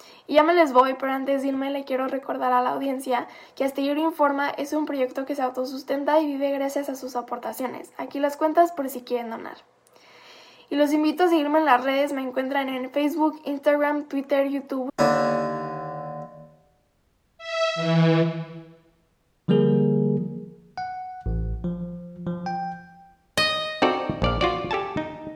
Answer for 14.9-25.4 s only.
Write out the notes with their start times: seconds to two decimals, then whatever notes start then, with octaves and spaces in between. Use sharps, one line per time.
14.99 D#2 D3 E4
17.38 E5
17.75 E3
19.48 D3 F3 G3 A#3 G#4 A#4
20.78 F#5
21.26 A1
21.64 F3
22.26 F3
22.46 G5
23.37 D#5
23.82 C4 D#4 F4 F#4 A4 D5
24.22 A#1 D5 F5
24.41 F4 F#4 D5
24.71 G4 A4 G#5 A5
24.97 D#4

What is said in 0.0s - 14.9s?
Y ya me les voy, pero antes de irme le quiero recordar a la audiencia que Astillero Informa es un proyecto que se autosustenta y vive gracias a sus aportaciones. Aquí las cuentas por si quieren donar. Y los invito a seguirme en las redes, me encuentran en Facebook, Instagram, Twitter, YouTube,